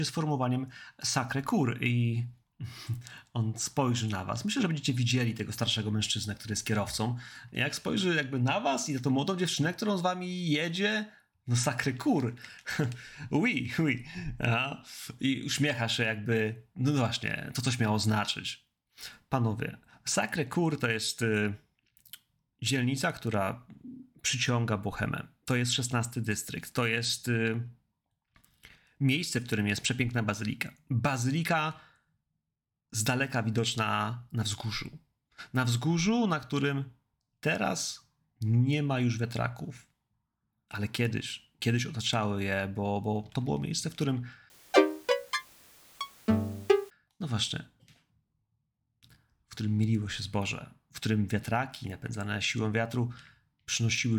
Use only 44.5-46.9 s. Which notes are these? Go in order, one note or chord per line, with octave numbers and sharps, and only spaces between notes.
D#4 G4 C5 D5 F5 G5
B4 C#5 B5
C6 D6 G#6 A6 C7
C#6
G2 A3
G4 G#4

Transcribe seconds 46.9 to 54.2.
no właśnie, w którym mieliło się zboże, w którym wiatraki napędzane siłą wiatru przynosiły